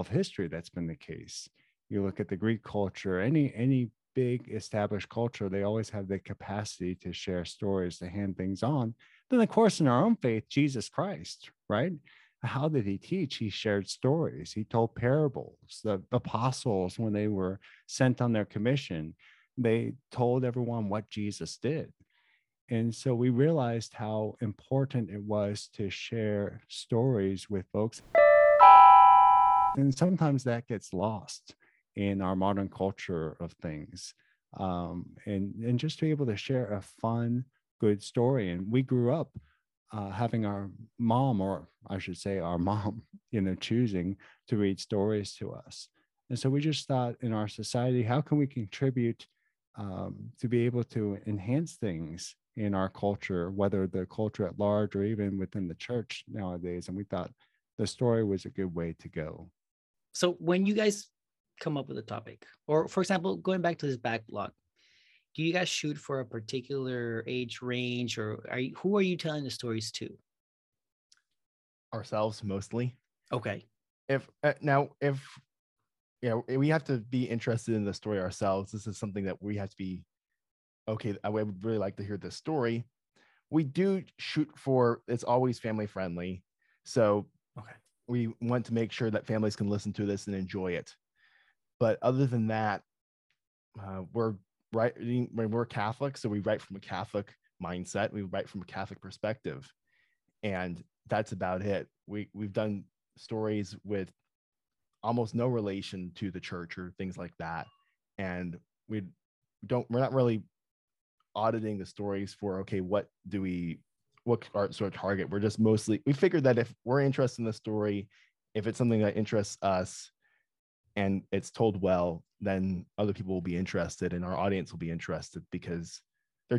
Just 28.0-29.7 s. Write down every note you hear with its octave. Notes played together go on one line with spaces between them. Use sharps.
D5 E5
G5 G#5 B5 E6